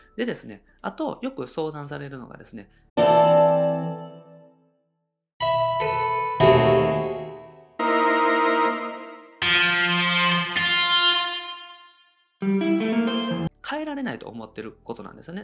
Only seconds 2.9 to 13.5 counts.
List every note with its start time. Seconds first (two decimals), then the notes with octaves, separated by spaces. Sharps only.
2.97 E3 C4 A4 D5 A5
5.41 E5 B5
5.80 A4 B4
6.40 D#2 C3 A3 E4 F#4 G#4
7.79 A#3 D#4 E4 A#4 C5
9.43 F3
10.56 F4
12.42 G3
12.61 E4
12.80 A3
12.92 A#3
13.07 C5
13.31 E2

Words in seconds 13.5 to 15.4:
変えられないと思ってることなんですよね。